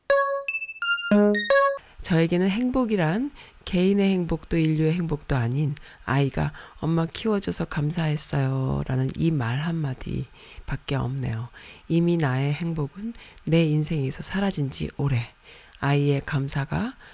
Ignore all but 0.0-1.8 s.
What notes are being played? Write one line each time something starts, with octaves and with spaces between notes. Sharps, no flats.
C#5
E7
F6
G#3
A#6
C#5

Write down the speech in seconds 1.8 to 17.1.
저에게는 행복이란 개인의 행복도 인류의 행복도 아닌 아이가 엄마 키워줘서 감사했어요. 라는 이 말 한마디 밖에 없네요. 이미 나의 행복은 내 인생에서 사라진 지 오래. 아이의 감사가,